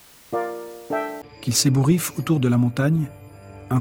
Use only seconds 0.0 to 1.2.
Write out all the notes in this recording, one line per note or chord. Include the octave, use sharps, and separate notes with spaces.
F4 A#4 D5 F5
D4 A4 E5 G5